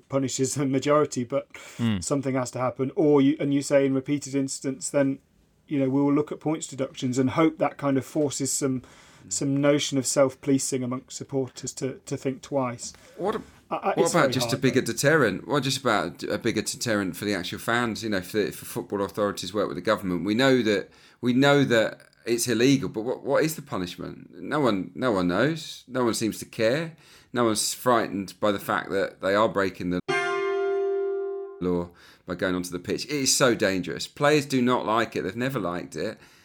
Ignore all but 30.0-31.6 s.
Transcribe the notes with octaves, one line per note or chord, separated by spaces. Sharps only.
F4 G4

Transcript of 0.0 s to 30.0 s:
punishes the majority, but something has to happen. Or you and you say in repeated incidents, then you know we will look at points deductions and hope that kind of forces some some notion of self policing amongst supporters to, to think twice. What, a, I- what about just a bigger but- deterrent? What just about a bigger deterrent for the actual fans? You know, for, for football authorities work with the government. We know that we know that it's illegal, but what, what is the punishment? No one, no one knows. No one seems to care. No one's frightened by the fact that they are breaking the